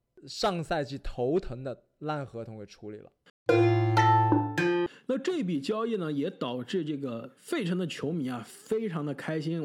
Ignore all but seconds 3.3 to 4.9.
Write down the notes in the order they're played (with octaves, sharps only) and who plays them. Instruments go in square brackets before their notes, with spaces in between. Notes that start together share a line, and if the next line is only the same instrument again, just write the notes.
[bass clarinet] A2 [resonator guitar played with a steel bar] F4 [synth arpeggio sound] A#4
[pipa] A4 [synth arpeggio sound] E6 A6 A#6
[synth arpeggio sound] D4
[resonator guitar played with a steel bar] F3 [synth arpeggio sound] G6